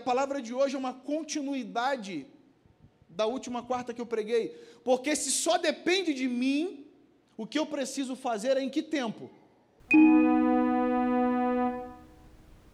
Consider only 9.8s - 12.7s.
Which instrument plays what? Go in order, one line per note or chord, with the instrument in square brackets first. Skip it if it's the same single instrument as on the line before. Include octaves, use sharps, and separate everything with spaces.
[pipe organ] B3 [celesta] D#4 D#7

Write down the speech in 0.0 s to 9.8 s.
palavra de hoje é uma continuidade da última quarta que eu preguei. Porque se só depende de mim, o que eu preciso fazer é em que tempo?